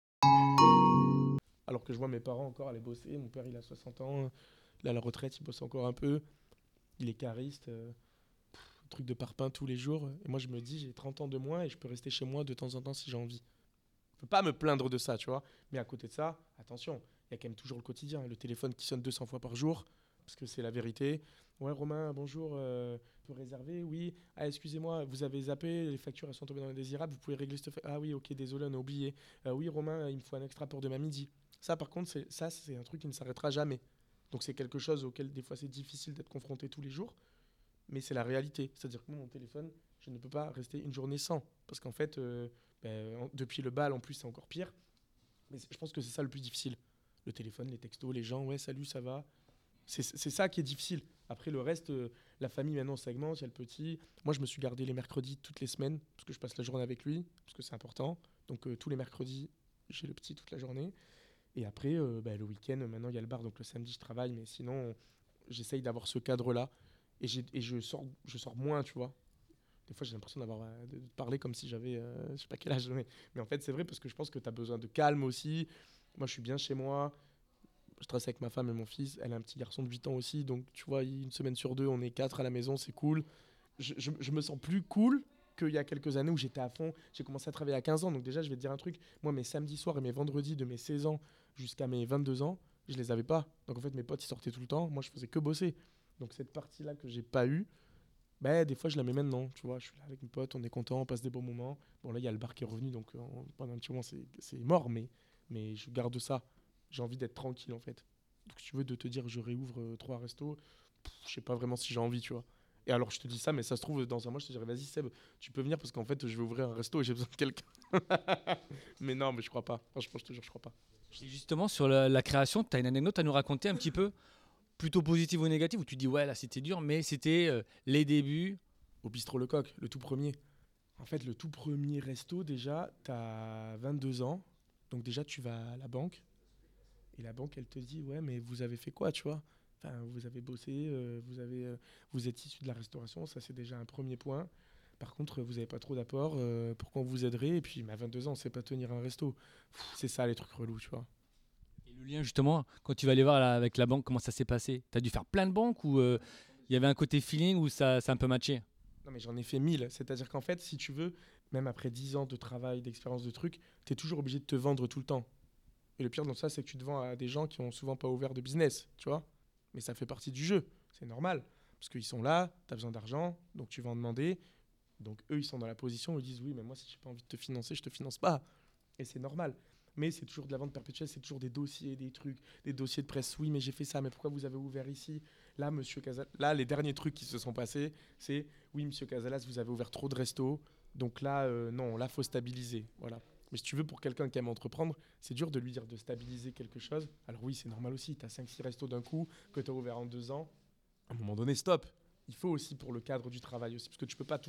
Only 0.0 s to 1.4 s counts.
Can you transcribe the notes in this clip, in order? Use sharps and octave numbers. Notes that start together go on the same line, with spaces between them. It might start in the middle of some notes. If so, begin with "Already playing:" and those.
C#3 G#5 B5
F#3 B3 E4 A#4 A#5 C#6
C#3